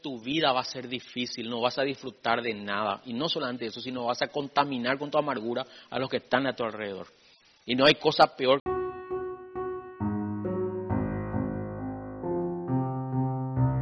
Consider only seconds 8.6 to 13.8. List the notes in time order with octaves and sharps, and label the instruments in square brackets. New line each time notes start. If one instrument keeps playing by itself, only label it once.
[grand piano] F#4
F#4
F#4
G#2
F#3
G#1
G#1
C4
F3
C3
C3
C2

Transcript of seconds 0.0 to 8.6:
tu vida va a ser difícil, no vas a disfrutar de nada. Y no solamente eso, sino vas a contaminar con tu amargura a los que están a tu alrededor. Y no hay cosa peor